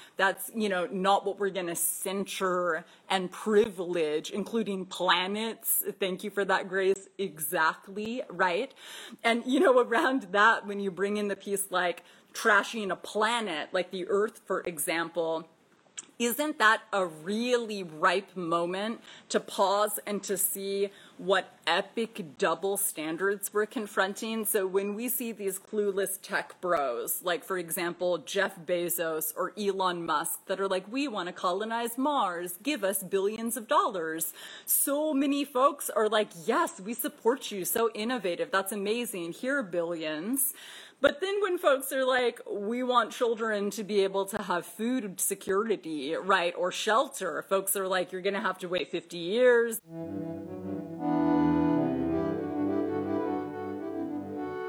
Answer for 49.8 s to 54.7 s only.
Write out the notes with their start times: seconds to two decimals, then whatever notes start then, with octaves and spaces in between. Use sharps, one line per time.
49.85 E3
50.00 G2
50.14 E3
50.27 G2
50.42 G2 F#3
50.57 G2 F#3
50.70 E3
50.84 E3
50.98 E3 B3 D4
51.12 E2
51.26 E2
51.40 E3
51.54 E3
51.68 C3
51.82 E2
51.96 E3
52.10 G2 E4 G4
52.24 D3
52.38 G2 F#4
52.46 E4
52.52 G2 D4 F#4
52.66 D3 E4 G4
52.81 G2 F#4 A4
52.94 D3
53.03 E4 G4
53.09 D3
53.16 B4
53.22 G2 F#4 A4
53.37 G2
53.50 G2 F#4 A4
53.65 D3
53.79 D3 E4 G4
53.93 G2 C4 E4
54.07 G2 B3 D4
54.21 D3
54.35 F#2 F#4 A4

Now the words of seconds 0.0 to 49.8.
that's, you know, not what we're going to censure and privilege, including planets. Thank you for that, Grace. Exactly, right? And, you know, around that, when you bring in the piece like trashing a planet, like the Earth, for example, isn't that a really ripe moment to pause and to see what epic double standards we're confronting? So when we see these clueless tech bros, like for example, Jeff Bezos or Elon Musk, that are like, we want to colonize Mars, give us billions of dollars. So many folks are like, yes, we support you, so innovative, that's amazing, here are billions. But then when folks are like, we want children to be able to have food security, right, or shelter, folks are like, you're going to have to wait 50 years.